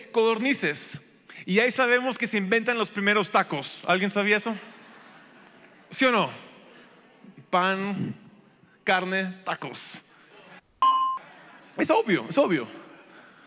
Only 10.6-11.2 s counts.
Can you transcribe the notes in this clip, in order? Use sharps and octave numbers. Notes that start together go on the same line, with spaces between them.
C6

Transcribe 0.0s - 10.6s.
codornices. Y ahí sabemos que se inventan los primeros tacos. ¿Alguien sabía eso? ¿Sí o no? Pan, carne, tacos.